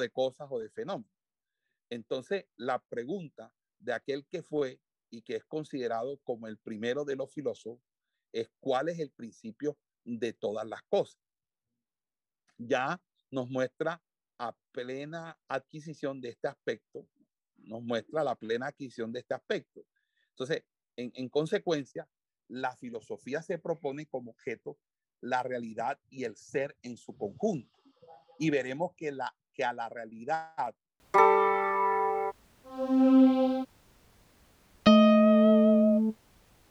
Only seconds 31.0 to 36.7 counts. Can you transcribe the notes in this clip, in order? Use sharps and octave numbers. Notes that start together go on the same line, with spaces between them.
G3 A4
C4
A3 D#5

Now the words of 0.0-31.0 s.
de cosas o de fenómenos. Entonces, la pregunta de aquel que fue y que es considerado como el primero de los filósofos es cuál es el principio de todas las cosas. Ya nos muestra a plena adquisición de este aspecto, nos muestra la plena adquisición de este aspecto. Entonces, en, en consecuencia, la filosofía se propone como objeto la realidad y el ser en su conjunto y veremos que, que a la realidad